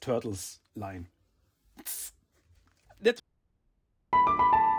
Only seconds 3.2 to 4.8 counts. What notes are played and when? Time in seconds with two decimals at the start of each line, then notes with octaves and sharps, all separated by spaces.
4.13 B5
4.27 D6
4.39 B5
4.53 A5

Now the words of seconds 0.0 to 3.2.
Turtles line. That's